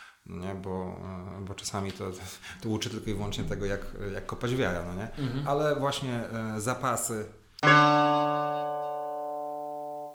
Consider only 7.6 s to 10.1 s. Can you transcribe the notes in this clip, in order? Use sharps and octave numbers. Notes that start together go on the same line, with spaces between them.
D3 C#5